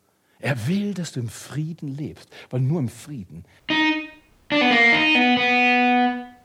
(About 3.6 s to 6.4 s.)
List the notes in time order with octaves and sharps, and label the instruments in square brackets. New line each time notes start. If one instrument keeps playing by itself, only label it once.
[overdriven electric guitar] D#4
D4
B3
A#3
D#4
B3
B3